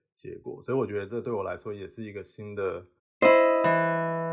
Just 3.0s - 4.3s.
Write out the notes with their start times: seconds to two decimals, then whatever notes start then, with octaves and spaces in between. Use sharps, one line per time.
3.22 E4 C5 D#5
3.64 E3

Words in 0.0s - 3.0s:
结果，所以我觉得这对我来说也是一个新的